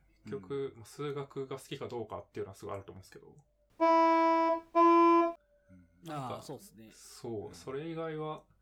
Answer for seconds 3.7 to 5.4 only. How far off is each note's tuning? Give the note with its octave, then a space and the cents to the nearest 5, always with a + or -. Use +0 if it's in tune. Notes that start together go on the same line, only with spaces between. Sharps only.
E4 -5
E4 +45